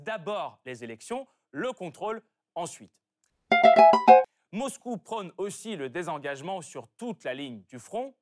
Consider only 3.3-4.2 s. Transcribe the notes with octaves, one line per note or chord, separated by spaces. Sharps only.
F5
E5 F5
E5 G#5
B5
C5 F#5 G#5